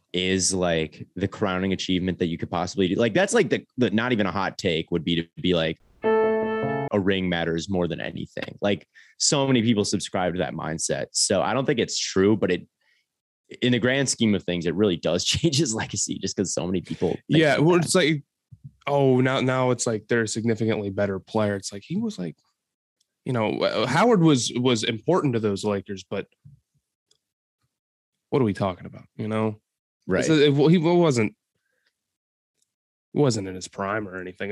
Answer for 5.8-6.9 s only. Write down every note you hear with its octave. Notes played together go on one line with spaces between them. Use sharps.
A3 A4
A3
A3 A4
C#3